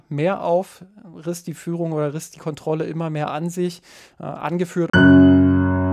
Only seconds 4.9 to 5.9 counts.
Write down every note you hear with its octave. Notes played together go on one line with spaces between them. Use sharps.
F#2 C#3 F#3 C#4 F#6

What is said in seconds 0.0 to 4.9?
mehr auf, riss die Führung oder riss die Kontrolle immer mehr an sich. Äh, angeführt